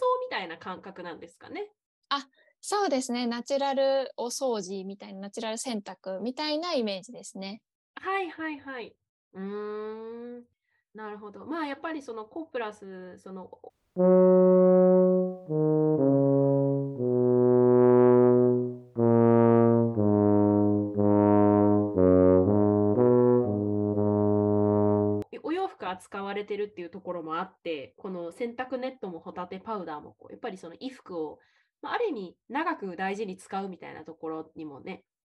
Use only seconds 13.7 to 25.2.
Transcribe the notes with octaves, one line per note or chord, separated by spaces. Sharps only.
F#3
D#3
C#3
B2
A#2
G#2
G#2
F#2
G#2
B2
G#2
G#2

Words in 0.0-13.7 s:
みたいな感覚なんですかね。あ、そうですね。ナチュラルお掃除みたいな、ナチュラル洗濯みたいなイメージですね。はいはいはい。うーん。なるほど。まあやっぱりそのコープラス、その